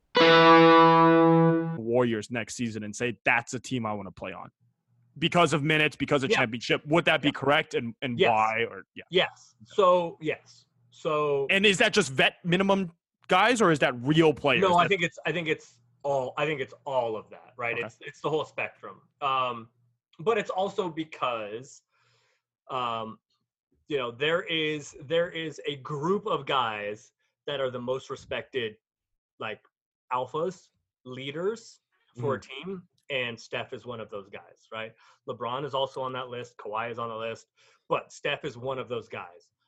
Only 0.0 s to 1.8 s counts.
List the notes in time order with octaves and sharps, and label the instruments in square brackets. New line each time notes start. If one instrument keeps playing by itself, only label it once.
[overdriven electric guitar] E3 B4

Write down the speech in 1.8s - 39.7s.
Warriors next season and say that's a team I want to play on because of minutes, because of Yeah. championship. Would that be correct, and and Yes. why? Or yeah, Yes. So yes. So and is that just vet minimum guys, or is that real players? no, I think it's I think it's all I think it's all of that, right? Okay. It's it's the whole spectrum. Um, but it's also because, um, you know, there is there is a group of guys that are the most respected, like alphas, leaders for a team, and Steph is one of those guys, right? LeBron is also on that list. Kawhi is on the list, but Steph is one of those guys.